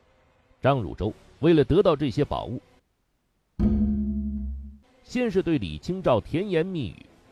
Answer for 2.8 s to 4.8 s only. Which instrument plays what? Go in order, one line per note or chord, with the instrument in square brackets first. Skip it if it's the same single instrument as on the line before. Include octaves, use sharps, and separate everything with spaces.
[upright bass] C#2 A3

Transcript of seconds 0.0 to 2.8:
张汝舟为了得到这些宝物，